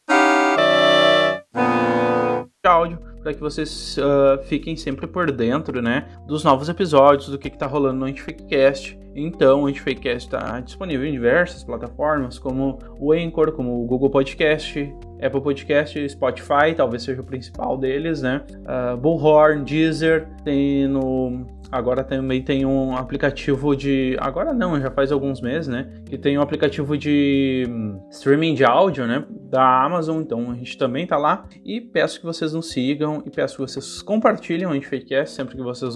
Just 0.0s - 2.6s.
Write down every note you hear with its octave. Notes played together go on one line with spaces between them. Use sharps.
C#4 D#4 E4 G4 F5 F#5
F#2 D#3 C#4 D5 E5
F2 A#2 D3 B3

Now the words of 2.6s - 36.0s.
áudio, para que vocês uh, fiquem sempre por dentro né, dos novos episódios, do que está rolando no Antifakecast. Então, o Antifakecast está disponível em diversas plataformas, como o Anchor, como o Google Podcast, Apple Podcast, Spotify, talvez seja o principal deles, né? Uh, Bullhorn, Deezer, tem no Agora também tem um aplicativo de. Agora não, já faz alguns meses, né? Que tem um aplicativo de hum, streaming de áudio, né? Da Amazon. Então a gente também tá lá. E peço que vocês nos sigam e peço que vocês compartilhem o Antifakecast sempre que vocês